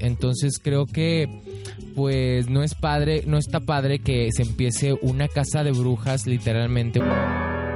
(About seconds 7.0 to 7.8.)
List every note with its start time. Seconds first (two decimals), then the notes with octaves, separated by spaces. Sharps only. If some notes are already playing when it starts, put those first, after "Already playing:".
Already playing: E1 E2 B2 G3 C#5 D5
7.11 C#5